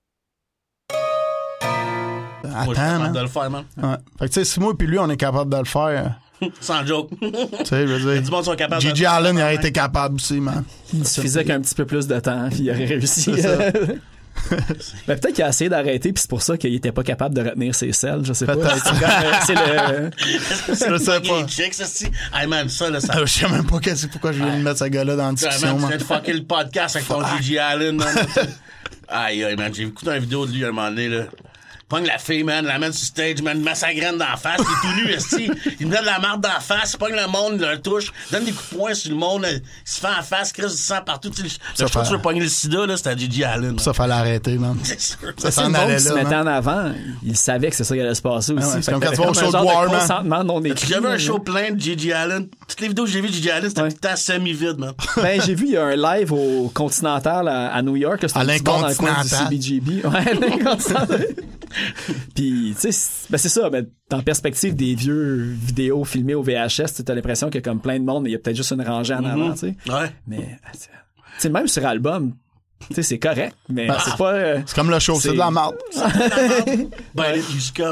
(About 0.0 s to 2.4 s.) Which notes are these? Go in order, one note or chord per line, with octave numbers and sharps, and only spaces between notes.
C#5 D#5
A#2 F3 E4